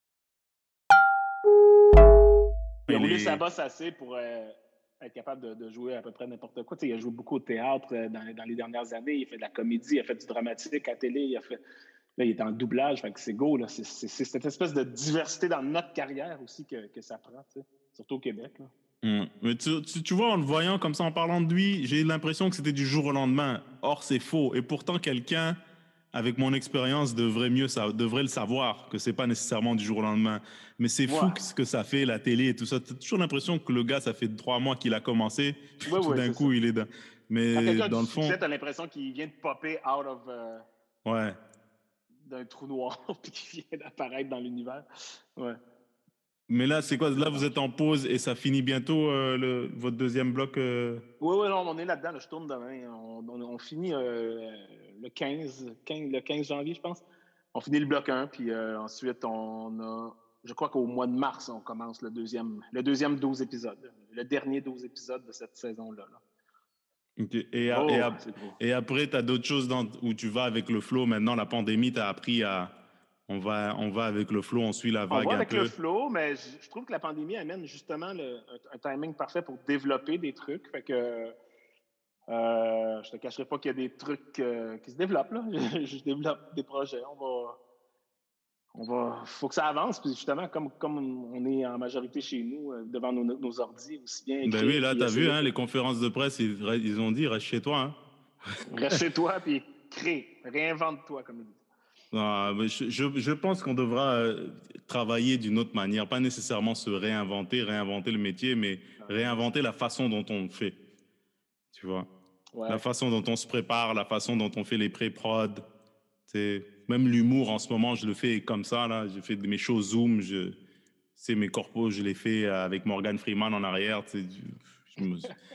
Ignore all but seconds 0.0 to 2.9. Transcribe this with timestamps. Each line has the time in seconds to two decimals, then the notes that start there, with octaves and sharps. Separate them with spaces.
0.90 G5 F6
1.46 G#4
1.93 G#1 E5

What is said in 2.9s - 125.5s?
Il a roulé sa bosse assez pour. Euh, être capable de, jouer à peu près n'importe quoi. il a joué beaucoup au théâtre euh, dans, les dernières années. Il fait de la comédie, il a fait du dramatique à télé. Il a fait, là, il est en doublage. c'est go. C'est, cette espèce de diversité dans notre carrière aussi que, ça prend, surtout au Québec. Hum. Mais tu, vois, en le voyant comme ça, en parlant de lui, j'ai l'impression que c'était du jour au lendemain. Or, c'est faux. Et pourtant, quelqu'un avec mon expérience, devrait mieux, ça devrait le savoir que c'est pas nécessairement du jour au lendemain. Mais c'est fou ce que ça fait, la télé et tout ça. T'as toujours l'impression que le gars, ça fait trois mois qu'il a commencé. tout d'un coup, il est dans. Mais dans le fond. Tu as l'impression qu'il vient de popper out of. Euh, ouais. D'un trou noir, puis qu'il vient d'apparaître dans l'univers. Ouais. Mais là, c'est quoi? Là, vous êtes en pause et ça finit bientôt euh, le, votre deuxième bloc? Euh? Oui, oui, on est là-dedans. je tourne demain. On, finit euh, le, 15, le 15 janvier, je pense. On finit le bloc 1, puis ensuite, on a. Je crois qu'au mois de mars, on commence le deuxième, le deuxième 12 épisodes. Le dernier 12 épisodes de cette saison-là. Et, oh, et, après, tu as d'autres choses dans, où tu vas avec le flow. Maintenant, la pandémie, tu as appris à on va, on va avec le flow, on suit la vague. On va avec le flow, mais je, trouve que la pandémie amène justement le, un, timing parfait pour développer des trucs. Fait que euh, je te cacherai pas qu'il y a des trucs euh, qui se développent. Là. Je, développe des projets. On va. On va. faut que ça avance. Puis justement, comme, comme on est en majorité chez nous, euh, devant nos, nos ordi, aussi bien. Ben oui, là, tu as vu, hein, les conférences de presse, ils, ils ont dit reste chez toi. Hein. Reste chez toi, puis crée. Réinvente-toi, comme ils disent. Ah, je, je, pense qu'on devra euh, travailler d'une autre manière, pas nécessairement se réinventer, réinventer le métier, mais réinventer la façon dont on fait. Tu vois? La façon dont on se prépare, la façon dont on fait les pré-prod. Même l'humour en ce moment, je le fais comme ça là. Je fais mes shows Zoom. Je, mes corpos, je les fais avec Morgan Freeman en arrière. Je me,